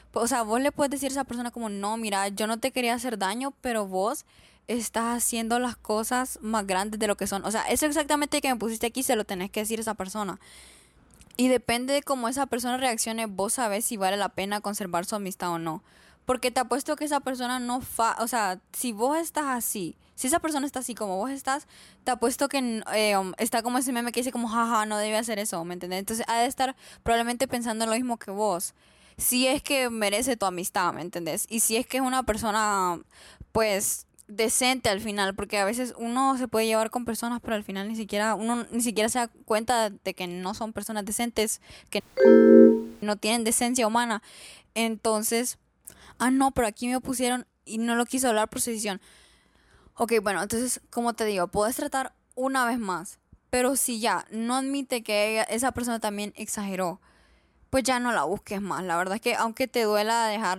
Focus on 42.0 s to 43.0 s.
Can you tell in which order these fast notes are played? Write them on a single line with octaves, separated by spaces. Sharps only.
C5 G4 A4 A#3 E4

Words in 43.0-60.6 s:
no tienen decencia humana. Entonces, ah, no, pero aquí me pusieron y no lo quiso hablar por su decisión. Ok, bueno, entonces, como te digo, puedes tratar una vez más, pero si ya no admite que esa persona también exageró, pues ya no la busques más. La verdad es que aunque te duela dejar